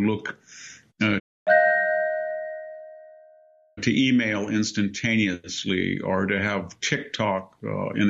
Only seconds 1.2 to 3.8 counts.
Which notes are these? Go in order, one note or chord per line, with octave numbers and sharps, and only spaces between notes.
D#5 F5 F#6 G6 A#6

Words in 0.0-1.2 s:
look uh,